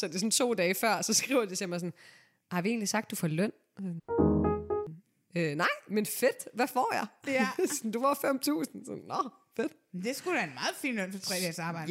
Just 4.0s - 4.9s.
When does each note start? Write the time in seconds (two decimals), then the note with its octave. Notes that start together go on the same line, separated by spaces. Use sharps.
4.08 A#4
4.18 E2 D#3 G#3 G#4
4.44 G#4
4.70 G#4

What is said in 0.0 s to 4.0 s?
så det er sådan to dage før, så skriver de til mig sådan, har vi egentlig sagt, du får løn?